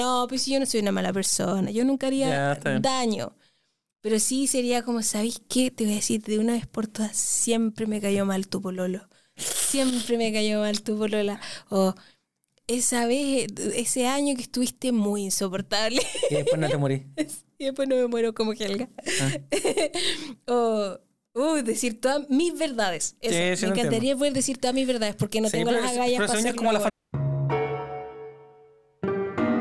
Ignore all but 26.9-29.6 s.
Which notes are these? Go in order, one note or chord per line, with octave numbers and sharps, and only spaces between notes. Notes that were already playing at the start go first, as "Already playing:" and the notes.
C#2
A4 C#5 F#5 G5 A#5
G3 G4
G#3 A#3 B3 D4 D#4 F4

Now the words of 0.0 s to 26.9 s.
No, pues yo no soy una mala persona. Yo nunca haría daño. Pero sí sería como, ¿sabéis qué? Te voy a decir de una vez por todas, siempre me cayó mal tu pololo. Siempre me cayó mal tu polola. O esa vez, ese año que estuviste muy insoportable. Y después no te morí. y después no me muero como Helga. o uh, decir todas mis verdades. Eso. Sí, sí, me encantaría poder decir todas mis verdades porque no Sí, tengo pero, las agallas pero para es como la ahora.